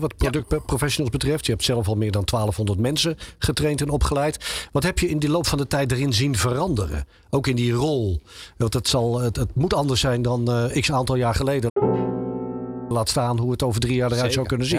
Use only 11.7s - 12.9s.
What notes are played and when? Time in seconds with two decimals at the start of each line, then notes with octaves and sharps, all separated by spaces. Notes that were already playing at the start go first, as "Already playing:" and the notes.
11.76 G#4
11.81 B1 B2 G3 C4 A4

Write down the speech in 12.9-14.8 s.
Laat staan hoe het over drie jaar eruit Zeker. zou kunnen zien.